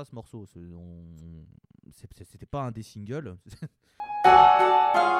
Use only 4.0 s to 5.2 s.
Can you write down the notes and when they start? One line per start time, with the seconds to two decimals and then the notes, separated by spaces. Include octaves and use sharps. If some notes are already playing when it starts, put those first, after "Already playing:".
Already playing: G#5
4.24 F#4 A4 D5 F#5 G#5
4.59 F#4 A4 D5
4.94 F4 G#4 C#5 F5